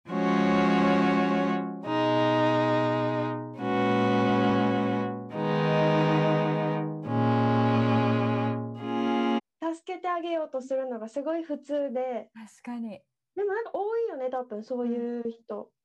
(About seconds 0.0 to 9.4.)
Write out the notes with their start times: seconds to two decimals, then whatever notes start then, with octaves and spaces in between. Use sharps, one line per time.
0.10 F3 G#3 C#4 F#4 C#5
1.85 B2 G#3 D#4
3.58 A#2 G#3 C#4 F#4 B4
5.33 D#3 G#3 B3 D#4
7.07 A#2 G#3 C#4
8.81 A#3 C#4 F4 G#4